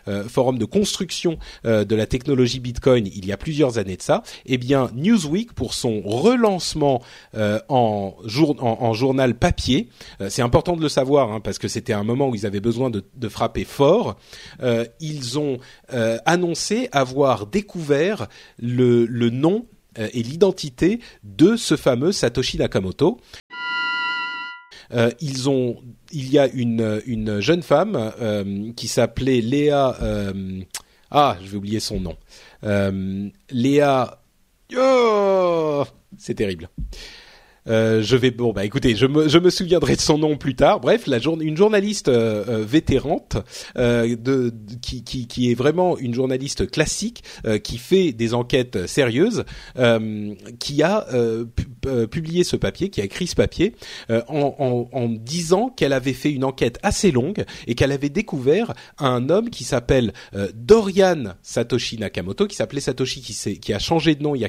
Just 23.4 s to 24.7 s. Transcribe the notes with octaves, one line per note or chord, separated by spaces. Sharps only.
B5 F6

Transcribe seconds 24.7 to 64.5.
Euh, ils ont, il y a une, une jeune femme euh, qui s'appelait Léa. ah, je vais oublier son nom. Léa. Oh, c'est terrible. Euh, je vais bon bah écoutez, je me je me souviendrai de son nom plus tard. Bref, la jour, une journaliste euh, euh, vétérante euh, de, de- qui, qui qui est vraiment une journaliste classique qui fait des enquêtes sérieuses, qui a pu- publié ce papier, qui a écrit ce papier en, en en disant qu'elle avait fait une enquête assez longue et qu'elle avait découvert un homme qui s'appelle Dorian Satoshi Nakamoto, qui s'appelait Satoshi, qui qui a changé de nom il y a